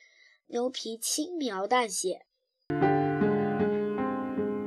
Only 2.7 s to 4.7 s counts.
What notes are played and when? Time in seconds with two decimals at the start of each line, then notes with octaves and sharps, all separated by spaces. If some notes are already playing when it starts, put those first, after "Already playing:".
Already playing: D3 F4
2.81 D3 G4
3.21 G#3
3.59 G#3
3.98 C4
4.38 G#3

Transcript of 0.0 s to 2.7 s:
牛皮轻描淡写，